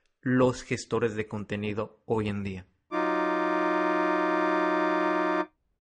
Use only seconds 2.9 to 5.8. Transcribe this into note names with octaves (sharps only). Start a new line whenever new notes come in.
F#3 D#4 F4 D6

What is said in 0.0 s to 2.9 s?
los gestores de contenido hoy en día?